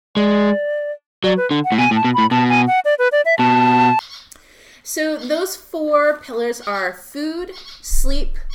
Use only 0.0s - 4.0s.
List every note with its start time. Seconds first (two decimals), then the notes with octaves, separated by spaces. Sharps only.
0.16 G#3 D5
1.24 F#3 D5
1.37 B4
1.51 D3
1.64 F#5
1.72 A2
1.78 B2 G#5
1.91 A2
1.96 A5
2.05 B2
2.14 A2 B5
2.31 B2 A5
2.49 G#5
2.67 F#5
2.85 D5
2.99 B4
3.12 D5
3.25 E5
3.38 B2 A5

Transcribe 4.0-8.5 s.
So, those four pillars are food, sleep,